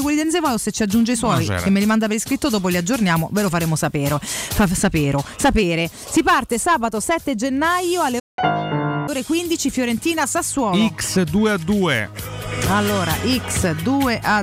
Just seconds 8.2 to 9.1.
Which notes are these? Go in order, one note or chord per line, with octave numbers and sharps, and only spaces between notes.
F#5
G#1 F5
D3